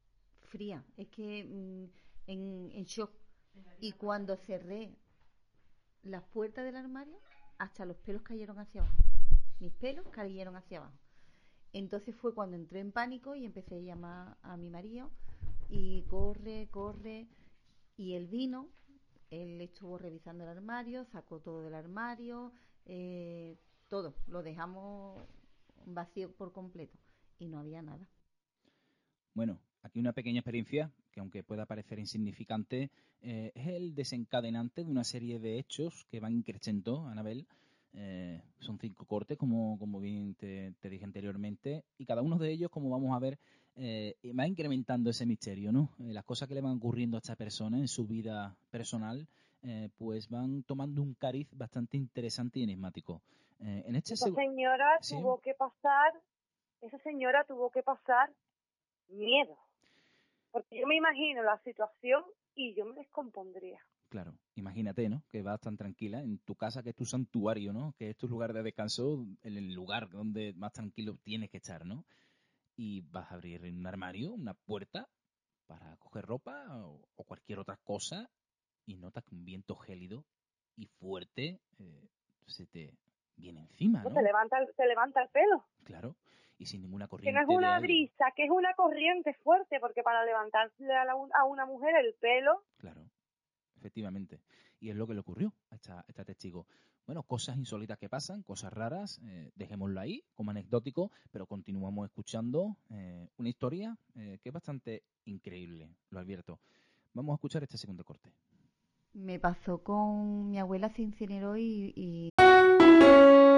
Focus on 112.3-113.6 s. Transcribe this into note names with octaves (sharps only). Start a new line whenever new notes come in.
F#4
E4
C#4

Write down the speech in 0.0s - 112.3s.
fría, es que mm, en, en shock. Y cuando cerré las puertas del armario, hasta los pelos cayeron hacia abajo. Mis pelos cayeron hacia abajo. Entonces fue cuando entré en pánico y empecé a llamar a mi marido y corre, corre. Y él vino, él estuvo revisando el armario, sacó todo del armario, eh, todo, lo dejamos vacío por completo y no había nada. Bueno, aquí una pequeña experiencia que aunque pueda parecer insignificante, eh, es el desencadenante de una serie de hechos que van increciendo, Anabel. Eh, son cinco cortes, como, como bien te, dije anteriormente, y cada uno de ellos, como vamos a ver, eh, va incrementando ese misterio, ¿no? las cosas que le van ocurriendo a esta persona en su vida personal, pues van tomando un cariz bastante interesante y enigmático. en este esa señora tuvo que pasar, esa señora tuvo que pasar miedo. Porque yo me imagino la situación y yo me descompondría. Claro, imagínate, ¿no? Que vas tan tranquila en tu casa, que es tu santuario, ¿no? Que es tu lugar de descanso, el lugar donde más tranquilo tienes que estar, ¿no? Y vas a abrir un armario, una puerta para coger ropa o, cualquier otra cosa y notas que un viento gélido y fuerte eh, se te viene encima, ¿no? Se levanta, se levanta el pelo. Claro y sin ninguna corriente. Que no es una brisa, que es una corriente fuerte, porque para levantarle a, a, una mujer el pelo. Claro, efectivamente. Y es lo que le ocurrió a esta, esta testigo. Bueno, cosas insólitas que pasan, cosas raras, eh, dejémoslo ahí como anecdótico, pero continuamos escuchando eh, una historia eh, que es bastante increíble, lo advierto. Vamos a escuchar este segundo corte. Me pasó con mi abuela se incineró y,